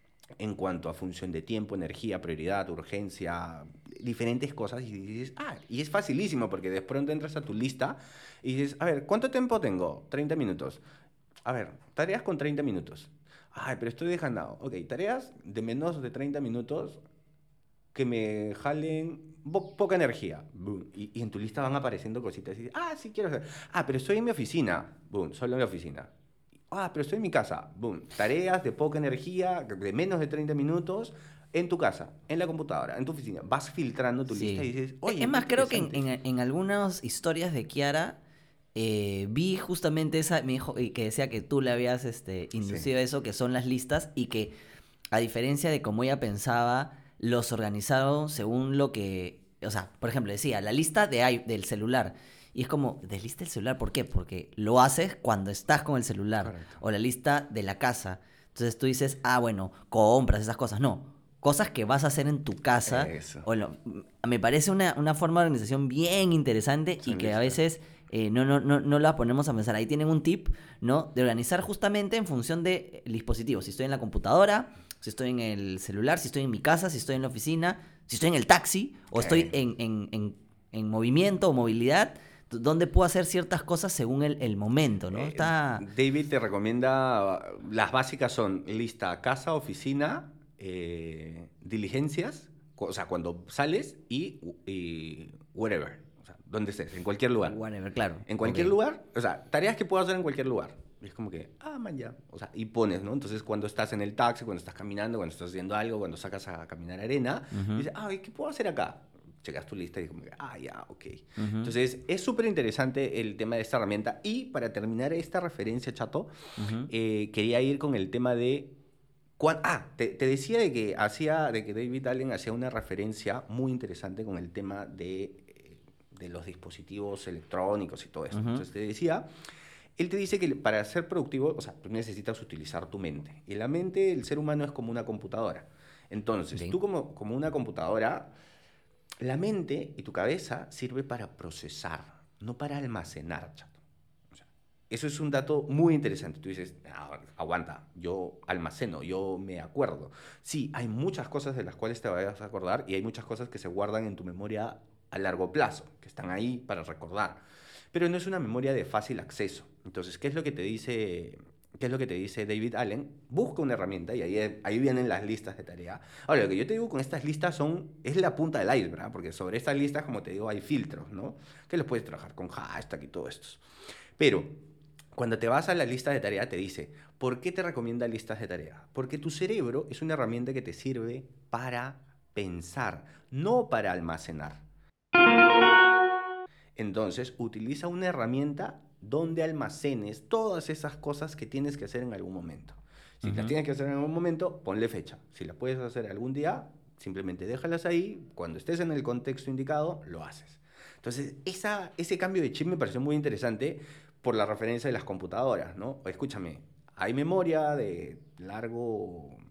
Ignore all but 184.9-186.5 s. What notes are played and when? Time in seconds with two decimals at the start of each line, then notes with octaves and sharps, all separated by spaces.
185.15 F4
185.26 A#3
185.38 F4
185.50 A#4
185.61 F#4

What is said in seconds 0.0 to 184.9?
en cuanto a función de tiempo, energía, prioridad, urgencia, diferentes cosas y dices, ah, y es facilísimo porque de pronto entras a tu lista y dices, a ver, ¿cuánto tiempo tengo? 30 minutos. A ver, tareas con 30 minutos. Ay, pero estoy dejando. Ok, tareas de menos de 30 minutos que me jalen po- poca energía. Boom. Y, y en tu lista van apareciendo cositas. Y, ah, sí quiero hacer. Ah, pero estoy en mi oficina. Boom, solo en la oficina. Ah, pero estoy en mi casa. Boom. Tareas de poca energía, de menos de 30 minutos, en tu casa, en la computadora, en tu oficina. Vas filtrando tu Sí. lista y dices, oye. es más, creo que en, interesante". en- en algunas historias de Kiara eh, vi justamente esa, me dijo, y que decía que tú le habías este, inducido eso, que son las listas, y que a diferencia de como ella pensaba, los organizaron según lo que, o sea, por ejemplo, decía, la lista de, del celular. Y es como, ¿de lista del celular? ¿Por qué? Porque lo haces cuando estás con el celular. Correcto. O la lista de la casa. Entonces tú dices, ah, bueno, compras esas cosas. No, cosas que vas a hacer en tu casa. Eso. O lo- me parece una, una forma de organización bien interesante y que a veces eh, no, no, no, no la ponemos a pensar. Ahí tienen un tip, ¿no? De organizar justamente en función del dispositivo. Si estoy en la computadora, si estoy en el celular, si estoy en mi casa, si estoy en la oficina, si estoy en el taxi o estoy en, en- en- en movimiento o movilidad, d- donde puedo hacer ciertas cosas según el, el momento, ¿no? Eh, Está... David te recomienda, las básicas son lista casa, oficina, eh, diligencias O sea, cuando sales y, y wherever. O sea, donde estés, en cualquier lugar. Whatever, claro. En cualquier lugar, o sea, tareas que puedo hacer en cualquier lugar. Y es como que, ah, man, ya. O sea, y pones, ¿no? Entonces, cuando estás en el taxi, cuando estás caminando, cuando estás haciendo algo, cuando sacas a caminar arena, dices, ah, ¿qué puedo hacer acá? Checas tu lista y como ah, ya, ok. Ujú. Entonces, es súper interesante el tema de esta herramienta. Y para terminar esta referencia, chato, Ujú. eh, quería ir con el tema de. cuán- Ah, te, te decía de que, hacía, de que David Allen hacía una referencia muy interesante con el tema de, eh, de los dispositivos electrónicos y todo eso. Ujú. Entonces te decía, él te dice que para ser productivo, o sea, tú necesitas utilizar tu mente. Y la mente, el ser humano es como una computadora. Entonces, Sí. tú como, como una computadora, la mente y tu cabeza sirve para procesar, no para almacenar, eso es un dato muy interesante. Tú dices, "Ah, aguanta, yo almaceno, yo me acuerdo. Sí, hay muchas cosas de las cuales te vayas a acordar y hay muchas cosas que se guardan en tu memoria a largo plazo, que están ahí para recordar. Pero no es una memoria de fácil acceso. Entonces, ¿qué es lo que te dice, qué es lo que te dice David Allen? Busca una herramienta y ahí, ahí vienen las listas de tarea. Ahora, lo que yo te digo con estas listas son, es la punta del iceberg, ¿verdad? porque sobre estas listas, como te digo, hay filtros, ¿no? Que los puedes trabajar con hashtag y todo esto. Pero cuando te vas a la lista de tarea, te dice, ¿por qué te recomienda listas de tarea? Porque tu cerebro es una herramienta que te sirve para pensar, no para almacenar.